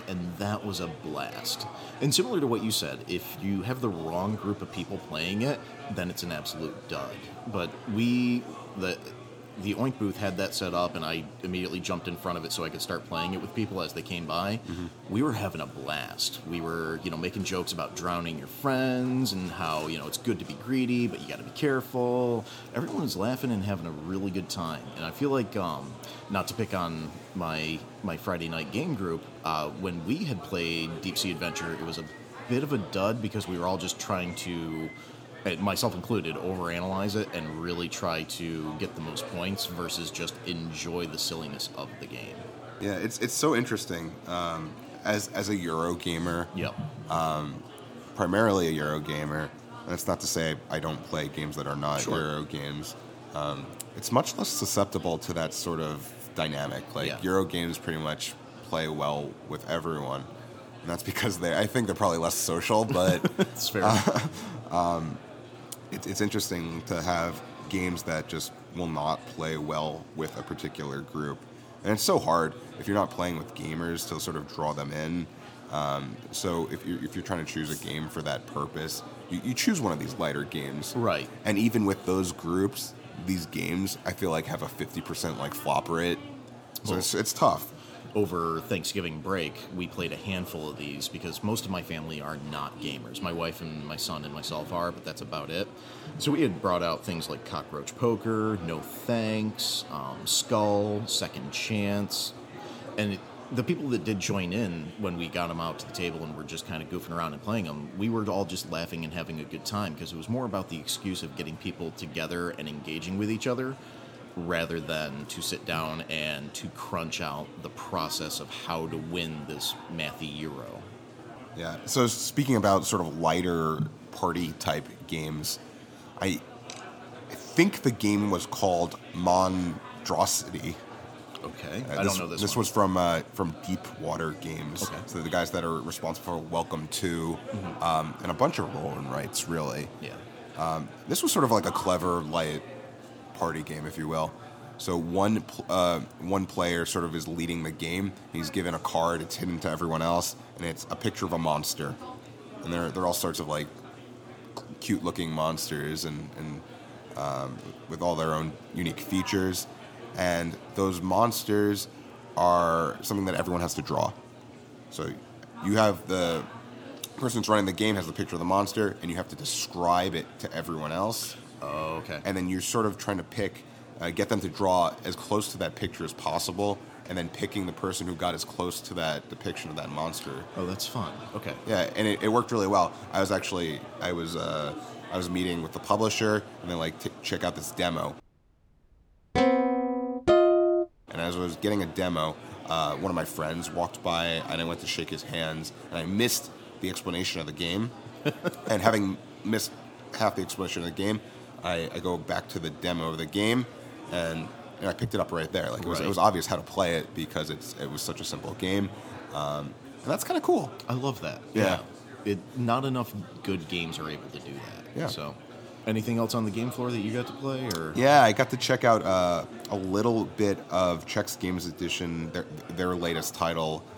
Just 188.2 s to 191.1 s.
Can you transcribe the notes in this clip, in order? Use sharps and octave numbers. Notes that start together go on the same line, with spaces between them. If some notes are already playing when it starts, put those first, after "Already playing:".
B3 C4
F4 D#5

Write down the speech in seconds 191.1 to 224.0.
And as I was getting a demo, uh, one of my friends walked by and I went to shake his hands and I missed the explanation of the game. and having missed half the explanation of the game, I, I go back to the demo of the game and, and I picked it up right there. Like it was, it was obvious how to play it because it's it was such a simple game. Um, and that's kind of cool. I love that. Yeah. It not enough good games are able to do that. Yeah. So, anything else on the game floor that you got to play, or Yeah, I got to check out uh, a little bit of Czech Games Edition, their, their latest title,